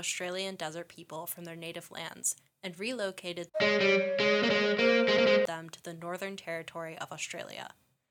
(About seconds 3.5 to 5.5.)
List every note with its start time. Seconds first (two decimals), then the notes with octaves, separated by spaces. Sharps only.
3.55 D#5
3.61 G#3 C#5
3.81 G3
4.20 G#3
4.43 A#3
4.50 G#3
4.79 A#3 C5
5.08 G#3
5.18 A#3
5.27 G#3